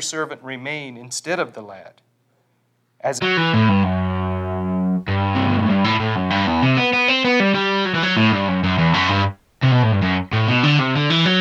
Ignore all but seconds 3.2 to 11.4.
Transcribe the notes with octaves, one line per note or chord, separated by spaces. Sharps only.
F#3
E3
A2
G2
F#2
G2
C3
B2
A2
G2
A2
A2
F#2
G2
E2
C3
B3
B3
C4
B3
G3
G3
F#3
E3
F#3
A2
G2
F#2
F#2
E2
F#2
G2
C3
B2
A2
G2
F#2
A2
B2
D3
C3
D3
E3
F#3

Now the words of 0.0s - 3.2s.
servant remain instead of the lad as